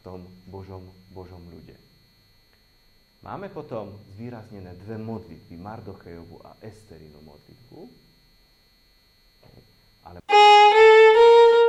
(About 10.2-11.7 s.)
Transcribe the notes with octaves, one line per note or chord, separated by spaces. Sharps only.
G#4
A4
A#4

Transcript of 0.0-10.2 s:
tom Božom, Božom ľude. Máme potom zvýraznené dve modlitby, Mardochejovu a Esterinu modlitbu, ale